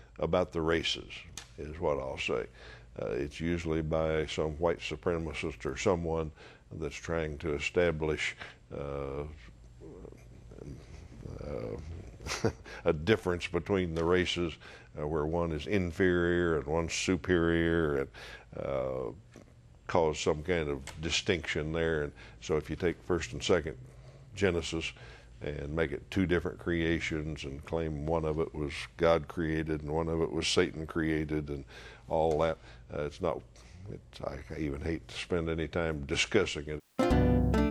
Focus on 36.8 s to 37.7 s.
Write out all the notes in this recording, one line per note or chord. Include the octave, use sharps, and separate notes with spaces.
C4 D4 F4
G1 C2 B2 F3 B3 D4
A3 D4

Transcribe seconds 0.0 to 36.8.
about the races, is what I'll say. Uh, it's usually by some white supremacist or someone that's trying to establish uh, uh, a difference between the races uh, where one is inferior and one's superior and uh, cause some kind of distinction there. And so if you take first and second Genesis, and make it two different creations and claim one of it was God created and one of it was Satan created and all that. Uh, it's not. It's, I even hate to spend any time discussing it.